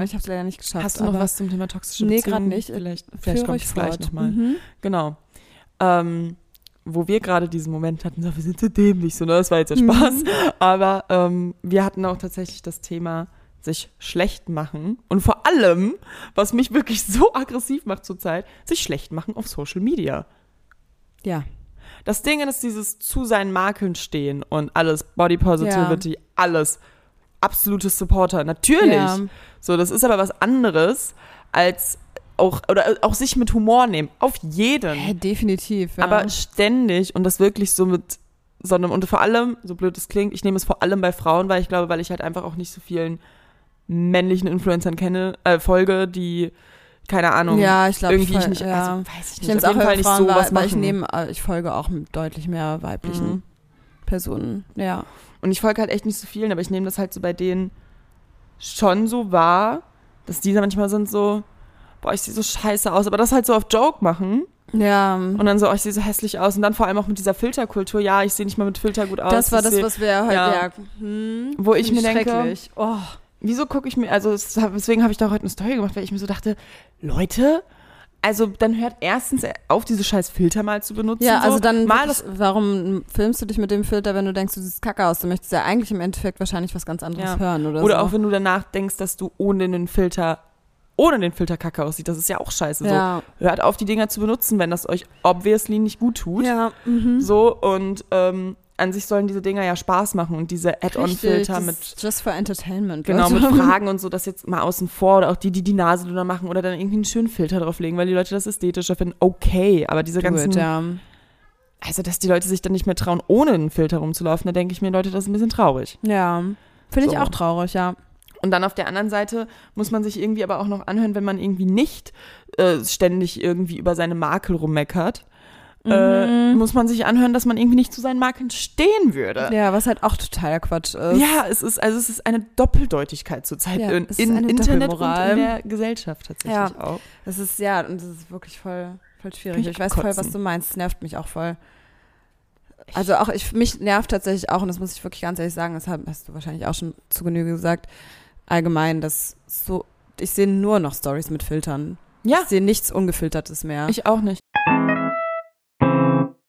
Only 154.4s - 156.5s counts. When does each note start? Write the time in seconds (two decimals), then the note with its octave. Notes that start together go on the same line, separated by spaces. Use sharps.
154.56 G#5
154.67 E3 G#3 C4 A5
154.89 D#5
154.96 E5
155.82 C#3 E3 C4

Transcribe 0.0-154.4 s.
Ich habe es leider nicht geschafft. Hast du noch was zum Thema toxische Nee, Beziehungen? grad nicht. Vielleicht, vielleicht kommt es gleich nochmal. Mhm. Genau. Ähm, wo wir gerade diesen Moment hatten, wir sind so dämlich, so, ne? das war jetzt der Mhm. Spaß. Aber ähm, wir hatten auch tatsächlich das Thema sich schlecht machen und vor allem, was mich wirklich so aggressiv macht zurzeit, sich schlecht machen auf Social Media. Ja. Das Ding ist dieses zu seinen Makeln stehen und alles, Body Positivity, alles, absolute Supporter, natürlich. Ja. So, das ist aber was anderes als auch, oder auch sich mit Humor nehmen. Auf jeden. Hä, definitiv. Ja. Aber ständig und das wirklich so mit so einem, und vor allem, so blöd es klingt, ich nehme es vor allem bei Frauen, weil ich glaube, weil ich halt einfach auch nicht so vielen männlichen Influencern kenne, äh, folge, die, keine Ahnung, ja, ich glaube, irgendwie ich, ich nicht, ja. also weiß ich Ich nicht, nehme es auch Fall nicht Frauen so was weil ich nehme, äh, ich folge auch deutlich mehr weiblichen Mhm. Personen. Ja. Und ich folge halt echt nicht so vielen, aber ich nehme das halt so bei denen schon so wahr, dass diese manchmal sind so, boah, ich sehe so scheiße aus, aber das halt so auf Joke machen Ja. und dann so, oh, ich sehe so hässlich aus und dann vor allem auch mit dieser Filterkultur, ja, ich sehe nicht mal mit Filter gut aus. das war das, was wir heute, ja. ja. Hm, Wo ich mir denke-. Oh. Wieso gucke ich mir, also es- deswegen habe ich da heute eine Story gemacht, weil ich mir so dachte, Leute, also dann hört erstens auf, diese scheiß Filter mal zu benutzen. Ja, so. also dann, mal das, warum filmst du dich mit dem Filter, wenn du denkst, du siehst kacke aus? Du möchtest ja eigentlich im Endeffekt wahrscheinlich was ganz anderes Ja. hören oder, oder so. auch wenn du danach denkst, dass du ohne den Filter, ohne den Filter kacke aussieht, das ist ja auch scheiße. ja. So. Hört auf, die Dinger zu benutzen, wenn das euch obviously nicht gut tut. Ja, mhm. So, und ähm, an sich sollen diese Dinger ja Spaß machen und diese Add-on-Filter mit Just for Entertainment. Genau, Leute. mit Fragen und so, das jetzt mal außen vor oder auch die, die die Nase drüber machen oder dann irgendwie einen schönen Filter drauflegen, weil die Leute das ästhetischer finden. Okay, aber diese Do ganzen, it, ja. also dass die Leute sich dann nicht mehr trauen, ohne einen Filter rumzulaufen, da denke ich mir, Leute, das ist ein bisschen traurig. Ja. Finde ich So. auch traurig, ja. Und dann auf der anderen Seite muss man sich irgendwie aber auch noch anhören, wenn man irgendwie nicht äh, ständig irgendwie über seine Makel rummeckert, äh, muss man sich anhören, dass man irgendwie nicht zu seinen Marken stehen würde. Ja, was halt auch totaler Quatsch ist. Ja, es ist, also es ist eine Doppeldeutigkeit zurzeit Ja, in, in Internet und in der Gesellschaft tatsächlich Ja. auch. Das ist, ja, und das ist wirklich voll, voll schwierig. Ich Ich weiß voll, kotzen. was du meinst. Es nervt mich auch voll. Also auch ich, mich nervt tatsächlich auch, und das muss ich wirklich ganz ehrlich sagen, das hast du wahrscheinlich auch schon zu Genüge gesagt, allgemein, dass so, ich sehe nur noch Stories mit Filtern. Ja, Ich sehe nichts Ungefiltertes mehr. ich auch nicht.